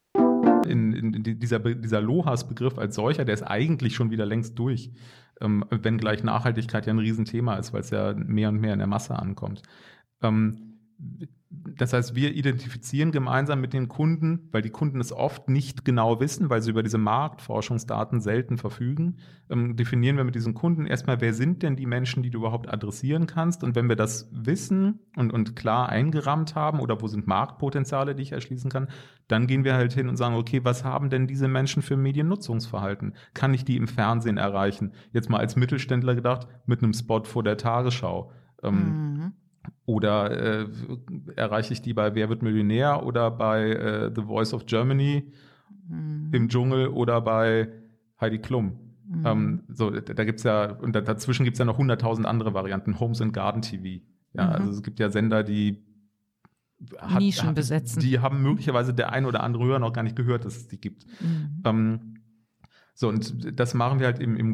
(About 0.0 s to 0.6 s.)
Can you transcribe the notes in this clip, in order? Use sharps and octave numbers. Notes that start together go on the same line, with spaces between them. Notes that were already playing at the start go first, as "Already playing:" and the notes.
B3 E4 G4
A#3 D4 F4